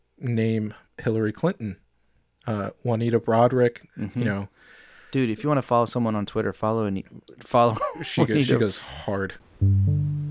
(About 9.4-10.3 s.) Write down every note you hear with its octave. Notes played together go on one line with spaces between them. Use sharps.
G2
D3